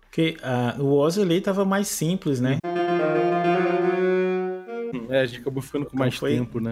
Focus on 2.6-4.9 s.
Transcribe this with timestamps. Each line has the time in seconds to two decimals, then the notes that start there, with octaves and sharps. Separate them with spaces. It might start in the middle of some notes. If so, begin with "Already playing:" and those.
2.64 F3
2.75 F3
2.88 F3
2.99 D#3
3.15 F3
3.32 F3
3.44 F3
3.55 F#3
3.66 F3
3.83 F#3
4.67 A#3